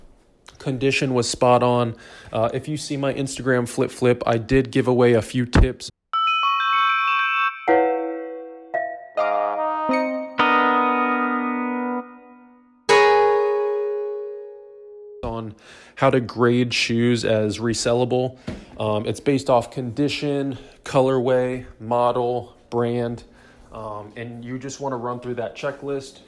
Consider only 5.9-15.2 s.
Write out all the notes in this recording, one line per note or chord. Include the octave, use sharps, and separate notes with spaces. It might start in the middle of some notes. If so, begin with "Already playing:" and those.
E6
D#7
C#6
G6
C#7
D7
E7
G6
E4 B4 C#5 F5 F#5
E5 F5
G#2 D#5 F5 D6
D#4
C4 D#5 C#7
B3 D4 A#4 D#5
G#4 A#4 B4 C#5 G#5